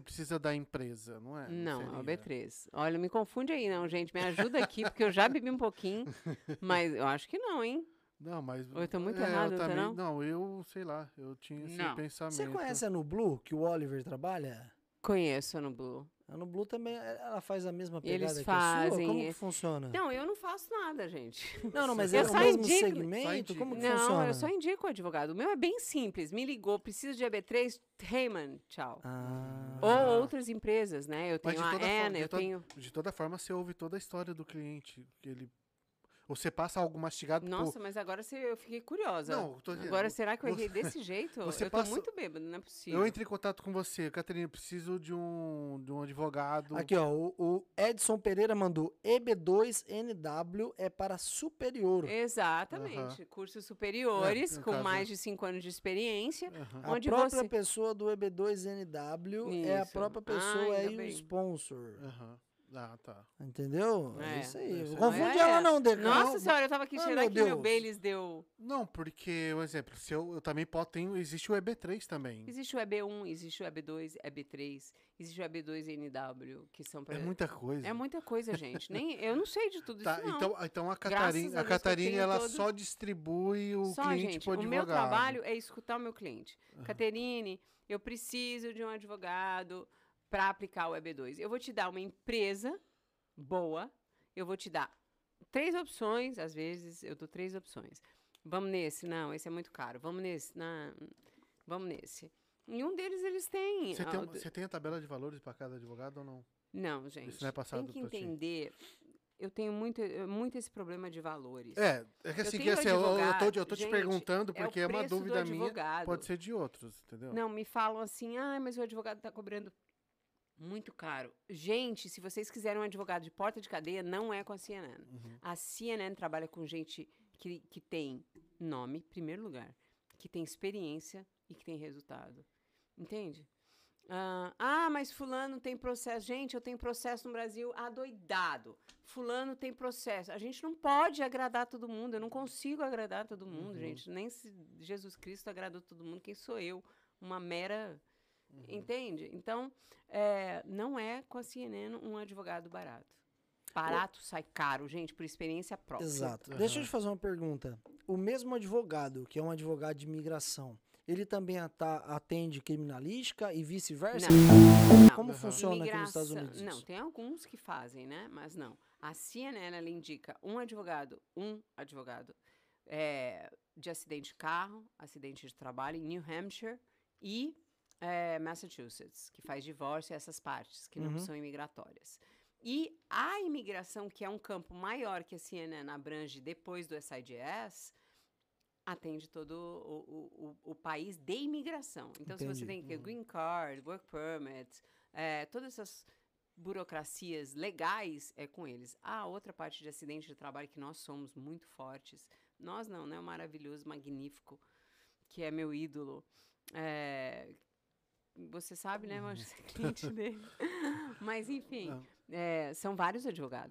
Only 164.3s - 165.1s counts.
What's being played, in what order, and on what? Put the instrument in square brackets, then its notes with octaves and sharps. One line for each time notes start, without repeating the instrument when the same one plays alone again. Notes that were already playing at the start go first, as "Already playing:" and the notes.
Already playing: [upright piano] E3
A2
A3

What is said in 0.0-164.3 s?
precisa da empresa, não é? Não, é o seria? B3. Olha, me confunde aí, não, gente. Me ajuda aqui, porque eu já bebi um pouquinho. Mas eu acho que não, hein? Não, mas... Ou eu tô muito é, errado, eu não também, não? não, eu, sei lá, eu tinha esse Não. pensamento. Você conhece a Nublu, que o Oliver trabalha? Conheço no Blue. A Nublu também, ela faz a mesma Eles pegada que a sua? fazem Como que funciona? Não, eu não faço nada, gente. Não, não, mas Eu é o mesmo indico- Só segmento? indico. Como que Não, funciona? eu só indico o advogado. O meu é bem simples. Me ligou, preciso de EB3, Heyman, tchau. Ah, Ou outras empresas, né? Eu tenho de a Ana, eu tenho... De toda forma, você ouve toda a história do cliente, que ele... Você passa algo mastigado Nossa, mas agora você, eu fiquei curiosa. Não, eu tô dizendo, agora, será que eu você- errei desse jeito? você eu tô passa- muito bêbado, não é possível. Eu entrei em contato com você, Catarina, eu preciso de um, de um advogado. Aqui, ó, o, o Edson Pereira mandou EB2NW é para superior. Exatamente. Cursos superiores, É, com caso, mais de cinco anos de experiência. Aham. A onde própria você- pessoa do EB2NW é a Isso. própria Ah, pessoa aí o sponsor. Aham. Ah, tá. Entendeu? É, É, isso aí. isso aí. Confunde É, ela é. não, Decão. Nossa senhora, eu tava aqui Ah, cheirando meu que meu Deus. Baileys deu. Não, porque, um exemplo, se eu, eu também posso, tenho, existe o EB3 também. Existe o EB1, existe o EB2, EB3, existe o EB2NW, que são pra... É muita coisa. É muita coisa, gente. Nem, eu não sei de tudo Tá, isso, não. então, então a Graças Catarina, a a Deus que eu Catarina tenho ela todo- só distribui o Só, cliente gente, pro o advogado. meu trabalho é escutar o meu cliente. Caterine, eu preciso de um advogado para aplicar o EB2. Eu vou te dar uma empresa boa, eu vou te dar três opções, às vezes eu dou três opções. Vamos nesse? Não, esse é muito caro. Vamos nesse? Não, vamos nesse. Em um deles eles têm. Você tem, você tem a tabela de valores para cada advogado ou não? Não, gente. não é passado tem que entender. Eu tenho muito, muito esse problema de valores. É, é que assim, que tenho assim, eu, eu tô, advogado, eu tô te gente, perguntando é porque é, uma preço do dúvida minha, advogado. pode ser de outros, entendeu? Não, me falam assim, ah, mas o advogado está cobrando muito caro. Gente, se vocês quiserem um advogado de porta de cadeia, não é com a CNN. Uhum. A CNN trabalha com gente que, que tem nome, primeiro lugar, que tem experiência e que tem resultado. Entende? Ah, ah, mas fulano tem processo. Gente, eu tenho processo no Brasil adoidado. Fulano tem processo. A gente não pode agradar todo mundo. Eu não consigo agradar todo mundo, Uhum. gente. Nem se Jesus Cristo agradou todo mundo. Quem sou eu? Uma mera... Uhum. Entende? Então, é, não é com a CNN um advogado barato. Barato sai caro, gente, por experiência própria. Exato. Aham. Deixa eu te fazer uma pergunta. O mesmo advogado, que é um advogado de imigração, ele também atende criminalística e vice-versa?